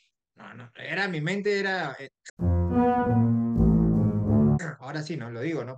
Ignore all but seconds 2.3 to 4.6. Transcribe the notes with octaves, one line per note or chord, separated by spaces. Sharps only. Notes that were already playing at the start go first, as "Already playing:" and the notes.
F2
B3
A#2
A1
G#2
D2